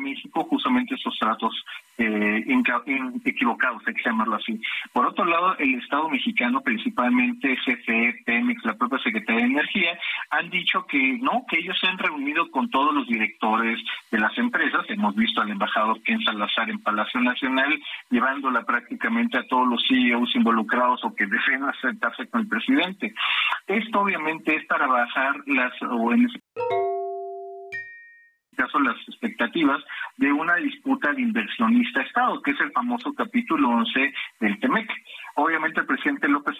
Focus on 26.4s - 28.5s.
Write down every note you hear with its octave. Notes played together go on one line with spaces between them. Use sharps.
A#4 B4 A#5
G4 F5
A#6 D7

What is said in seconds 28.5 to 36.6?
caso las expectativas de una disputa de inversionista-Estado, que es el famoso capítulo 11 del TEMEC. Obviamente el presidente López